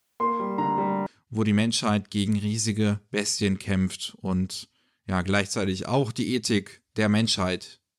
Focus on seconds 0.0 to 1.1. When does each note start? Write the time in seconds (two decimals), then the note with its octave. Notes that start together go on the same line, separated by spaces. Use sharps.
0.20 A#3 C6
0.39 G3
0.58 D3 A#5
0.78 G3